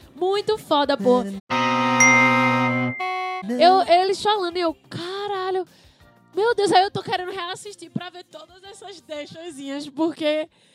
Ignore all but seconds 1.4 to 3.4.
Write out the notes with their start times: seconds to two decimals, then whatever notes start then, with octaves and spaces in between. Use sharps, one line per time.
1.51 B2 C4 A#5 D#6
2.00 C7
3.00 F#4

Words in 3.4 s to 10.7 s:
Eu, eles falando e eu, caralho. Meu Deus, aí eu tô querendo reassistir pra ver todas essas deixazinhas, porque